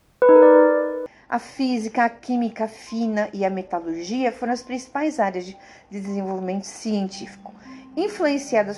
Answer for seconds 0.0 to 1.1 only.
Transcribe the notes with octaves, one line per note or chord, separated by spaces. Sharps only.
B4
D#4
A#4
D5